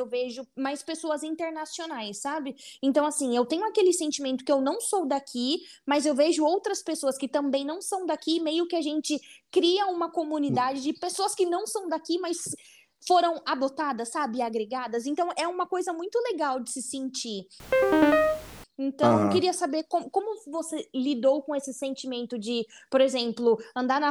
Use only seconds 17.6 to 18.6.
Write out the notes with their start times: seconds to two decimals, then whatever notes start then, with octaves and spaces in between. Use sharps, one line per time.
17.72 C5
17.82 G4
17.92 D#4
18.02 D4
18.12 D#5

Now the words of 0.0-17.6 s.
eu vejo mais pessoas internacionais, sabe? Então, assim, eu tenho aquele sentimento que eu não sou daqui, mas eu vejo outras pessoas que também não são daqui, meio que a gente cria uma comunidade de pessoas que não são daqui, mas foram adotadas, sabe, agregadas. Então é uma coisa muito legal de se sentir.